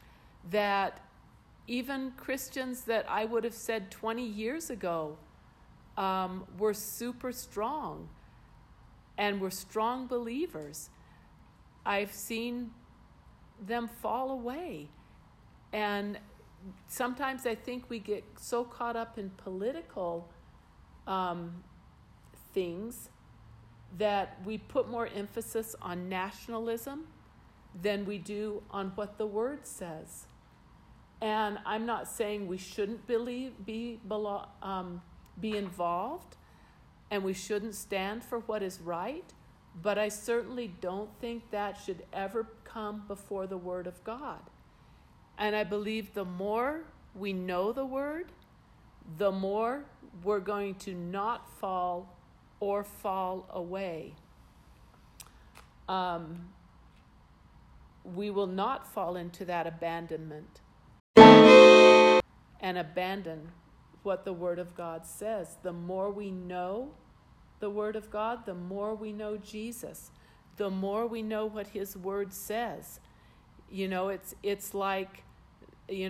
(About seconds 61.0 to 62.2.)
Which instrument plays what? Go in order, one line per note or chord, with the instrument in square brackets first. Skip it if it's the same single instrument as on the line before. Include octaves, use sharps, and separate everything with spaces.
[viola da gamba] D#3 B3 C4 [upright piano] A3 D#4 A5
[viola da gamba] F#4 C5 D#5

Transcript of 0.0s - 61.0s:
That even Christians that I would have said 20 years ago um, were super strong and were strong believers I've seen them fall away. And sometimes I think we get so caught up in political um, things that we put more emphasis on nationalism than we do on what the word says. And I'm not saying we shouldn't believe, be, um, be involved and we shouldn't stand for what is right. But I certainly don't think that should ever come before the Word of God. And I believe the more we know the Word, the more we're going to not fall or fall away. Um, we will not fall into that abandonment